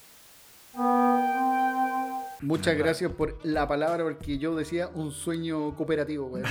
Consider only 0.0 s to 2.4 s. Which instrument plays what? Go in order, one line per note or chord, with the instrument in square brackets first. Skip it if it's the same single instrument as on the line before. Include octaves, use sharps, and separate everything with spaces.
[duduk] B3 [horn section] A#4 G5
[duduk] C4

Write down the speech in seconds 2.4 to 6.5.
Muchas gracias por la palabra, porque yo decía un sueño cooperativo, weón.